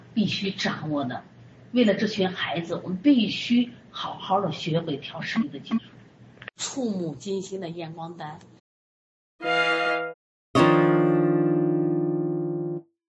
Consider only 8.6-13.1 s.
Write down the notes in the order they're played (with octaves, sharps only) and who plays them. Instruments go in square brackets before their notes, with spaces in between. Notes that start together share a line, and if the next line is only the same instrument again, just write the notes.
[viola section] E3 D#5 F5
[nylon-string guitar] D#3 F3 F#3 D4 C#5 D#5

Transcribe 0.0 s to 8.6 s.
必须掌握的，为了这群孩子，我们必须好好的学会调视力的技术。触目惊心的验光单，